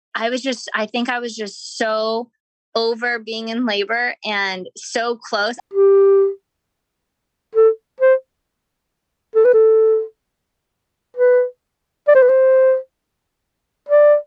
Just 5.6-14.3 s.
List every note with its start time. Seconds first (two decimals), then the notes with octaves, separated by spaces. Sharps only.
5.74 G4
7.55 A4
8.00 C5
9.35 A4
9.45 B4
9.54 A4
11.16 B4
12.08 D5
12.15 C5
12.22 B4
12.29 C5
13.89 D5